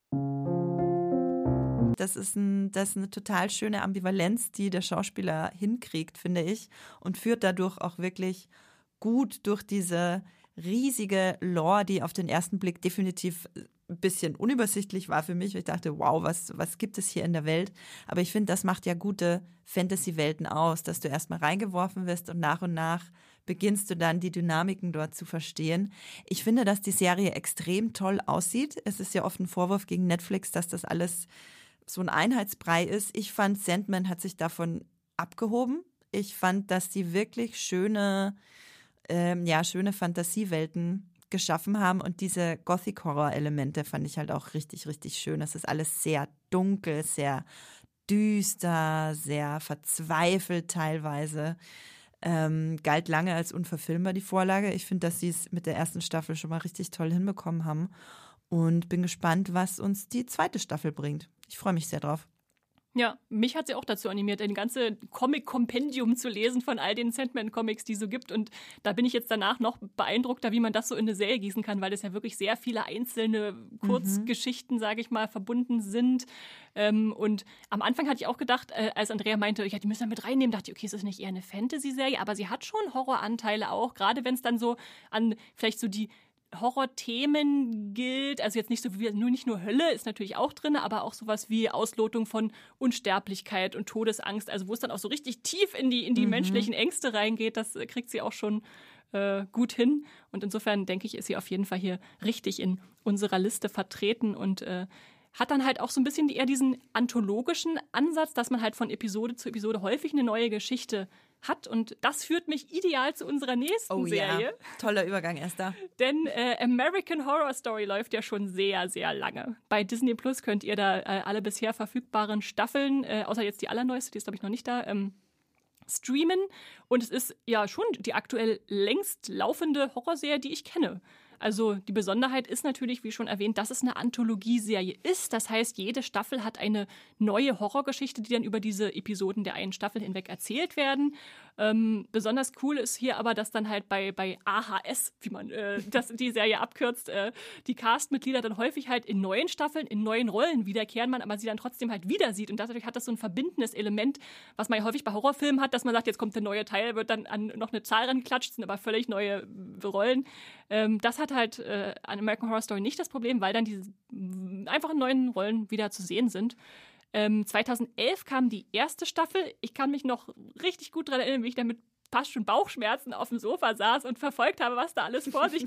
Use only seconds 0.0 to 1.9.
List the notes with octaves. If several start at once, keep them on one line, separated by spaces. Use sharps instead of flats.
C#3
F3
F4
C4
C2
A#2